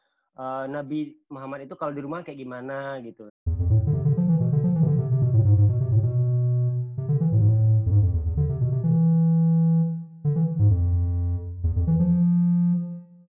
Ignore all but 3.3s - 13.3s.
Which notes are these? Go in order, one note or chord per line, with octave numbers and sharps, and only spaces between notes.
E2
F2
A2
D3
C3
D3
F3
E3
B2
D3
F3
E3
C3
D3
C3
C3
B2
A2
G#2
G#2
B2
C3
A2
B2
C3
D3
E3
A2
G#2
A2
F2
G#2
F2
E2
E2
D3
C3
B2
C3
E3
D3
E3
G#2
F2
E2
F2
E3
F3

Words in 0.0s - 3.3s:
eh, Nabi Muhammad itu kalau di rumah kayak gimana gitu.